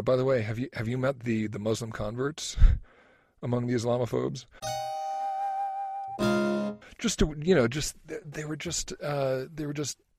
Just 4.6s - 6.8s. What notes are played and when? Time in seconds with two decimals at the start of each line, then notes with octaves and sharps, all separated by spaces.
4.63 D#5 F#5 G5
6.19 G#2 C#3 F4 F5